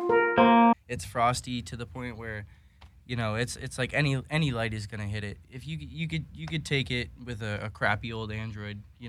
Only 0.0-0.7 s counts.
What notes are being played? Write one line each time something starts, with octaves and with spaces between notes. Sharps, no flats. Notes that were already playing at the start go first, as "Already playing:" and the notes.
Already playing: F4
A#4
A#3 C5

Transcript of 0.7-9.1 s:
it's frosty to the point where, you know, it's it's like any any light is gonna hit it. If you you could you could take it with a, a crappy old Android, you